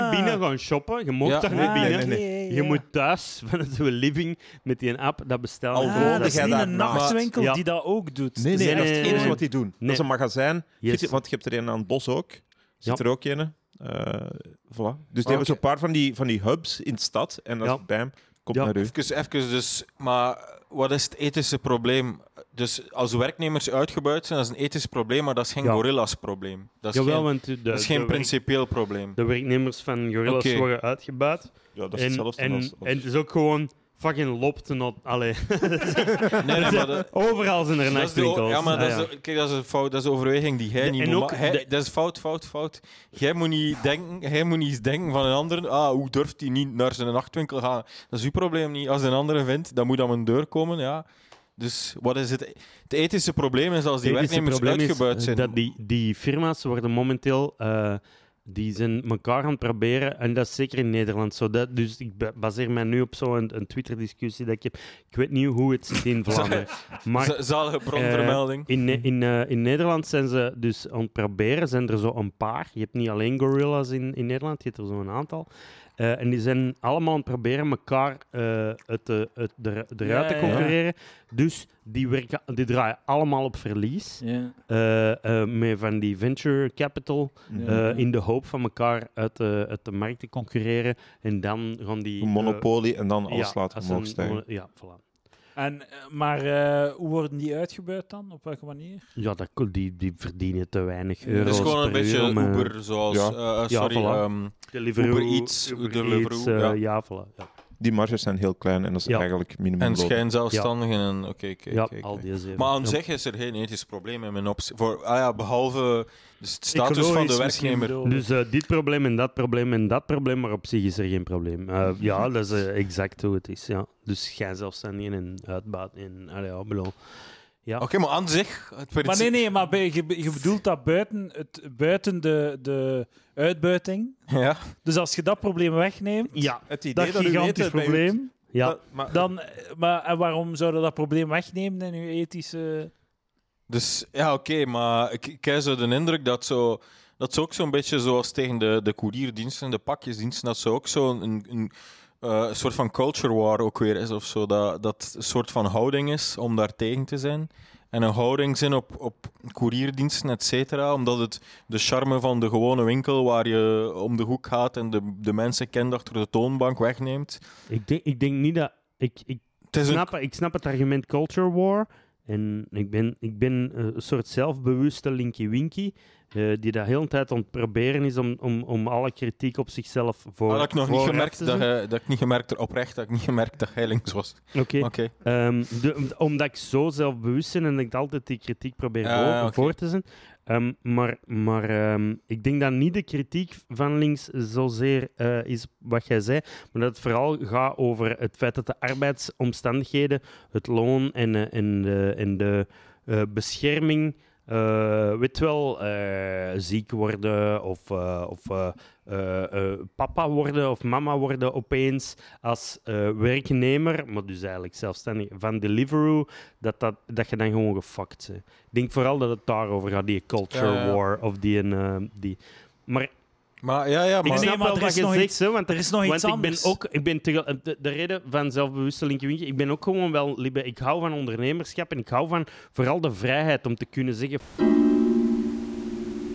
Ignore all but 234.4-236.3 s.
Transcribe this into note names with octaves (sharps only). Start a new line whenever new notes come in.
A3 A#3 D4 F4 F#4